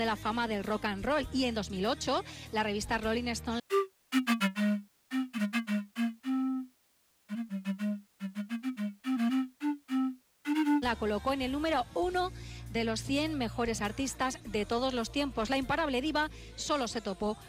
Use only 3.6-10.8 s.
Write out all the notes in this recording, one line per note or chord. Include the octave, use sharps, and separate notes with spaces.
G4
C4
A#3
G3
G#3
C4
A#3
G#3
A#3
G#3
A#3
C4
G#3
A#3
G3
G3
G#3
G3
G#3
A#3
C4
G#3
C4
A#3
C4
D4
C4
D4
D#4
D4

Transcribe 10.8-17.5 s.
la colocó en el número uno de los 100 mejores artistas de todos los tiempos. La imparable diva solo se topó